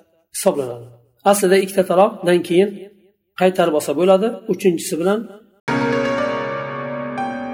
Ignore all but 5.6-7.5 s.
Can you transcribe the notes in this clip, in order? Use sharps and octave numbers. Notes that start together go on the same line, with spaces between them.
C#2 B2 A#3 C#4 A#4
A#4
C#5
C#5
D5
G5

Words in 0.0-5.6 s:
hisoblanadi. Aslida ikkita taloqdan keyin qaytarib olsa bo'ladi uchinchisi bilan